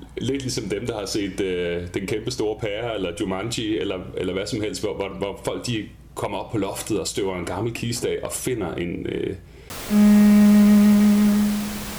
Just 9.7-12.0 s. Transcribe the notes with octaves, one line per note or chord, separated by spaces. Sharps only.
G#3